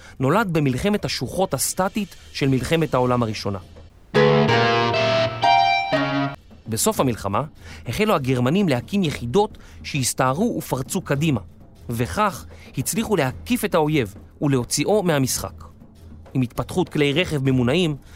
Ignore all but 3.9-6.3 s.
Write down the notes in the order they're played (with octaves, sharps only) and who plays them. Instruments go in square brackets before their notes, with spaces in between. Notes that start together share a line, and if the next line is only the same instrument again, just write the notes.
[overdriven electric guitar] D2 [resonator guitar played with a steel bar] G#3 G#4 B4
[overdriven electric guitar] A#2 [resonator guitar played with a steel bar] F4 G4 A#4
[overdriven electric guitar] A#2 E5
[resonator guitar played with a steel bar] F5 A#5 [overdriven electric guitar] G5
[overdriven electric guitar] C#3 [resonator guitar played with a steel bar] C#4 D#5